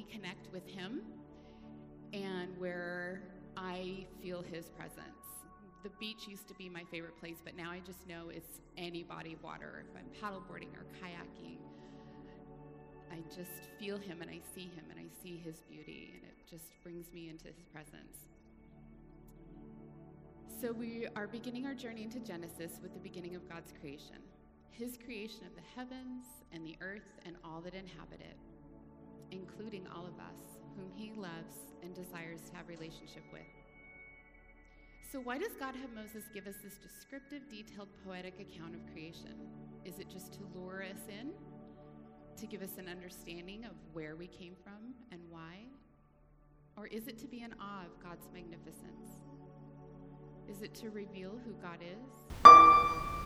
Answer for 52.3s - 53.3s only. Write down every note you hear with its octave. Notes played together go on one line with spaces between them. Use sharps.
D6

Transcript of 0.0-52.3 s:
connect with Him and where I feel His presence. The beach used to be my favorite place, but now I just know it's any body of water. If I'm paddleboarding or kayaking, I just feel Him and I see Him and I see His beauty, and it just brings me into His presence. So, we are beginning our journey into Genesis with the beginning of God's creation his creation of the heavens and the earth and all that inhabit it, including all of us, whom he loves and desires to have relationship with. So, why does God have Moses give us this descriptive, detailed, poetic account of creation? Is it just to lure us in? To give us an understanding of where we came from and why? Or is it to be in awe of God's magnificence? Is it to reveal who God is,